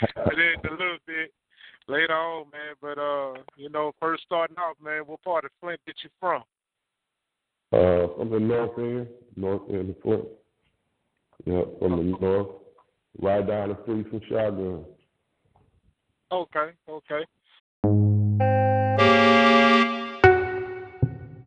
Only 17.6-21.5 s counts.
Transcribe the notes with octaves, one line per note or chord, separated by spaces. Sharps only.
G#2
C4
C#3 A#3 G4
F#4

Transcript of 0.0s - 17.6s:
a little bit later on, man. But uh, you know, first starting off, man, what part of Flint did you from? Uh, from the north end, north end of Flint. Yeah, from the north, right down the street from Shotgun. Okay, okay.